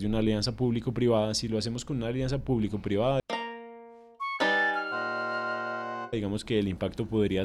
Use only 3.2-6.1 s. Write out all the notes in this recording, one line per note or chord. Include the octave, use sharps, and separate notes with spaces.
A#3 A#5
C#6
G3 D#4 B4 G#5 A6
F6
A#2 C5 D#5 F#5